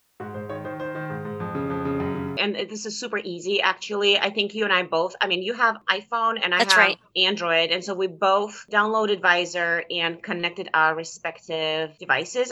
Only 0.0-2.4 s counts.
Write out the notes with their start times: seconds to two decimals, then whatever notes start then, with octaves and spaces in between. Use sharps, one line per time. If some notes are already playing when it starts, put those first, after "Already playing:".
0.20 G#2 F#4
0.34 G#2 C5
0.49 D#3 C#5
0.65 D#3 C5
0.80 D#3 C5
0.95 D#3
1.10 G#2
1.25 G#2
1.40 F2
1.55 C#3
1.70 F2
1.85 C#3
2.00 F#2
2.15 C#3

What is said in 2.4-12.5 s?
And this is super easy, actually. I think you and I both, I mean, you have iPhone and I That's have right. Android. And so we both downloaded Vizer and connected our respective devices.